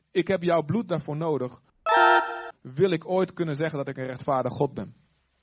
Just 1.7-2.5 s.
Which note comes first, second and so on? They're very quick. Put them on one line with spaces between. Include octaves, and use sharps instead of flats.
E5 A5 A#4 G5 F4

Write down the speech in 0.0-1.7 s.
Ik heb jouw bloed daarvoor nodig.